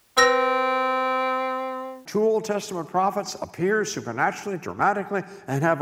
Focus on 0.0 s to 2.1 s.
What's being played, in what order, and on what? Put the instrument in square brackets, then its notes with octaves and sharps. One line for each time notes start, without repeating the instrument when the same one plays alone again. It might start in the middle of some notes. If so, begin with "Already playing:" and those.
[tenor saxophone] C4 [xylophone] B4 E6 A#6